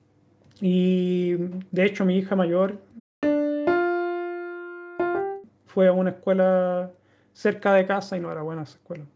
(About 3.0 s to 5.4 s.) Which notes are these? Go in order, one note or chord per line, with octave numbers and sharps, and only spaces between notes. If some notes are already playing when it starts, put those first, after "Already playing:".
D4
F4
F4
G4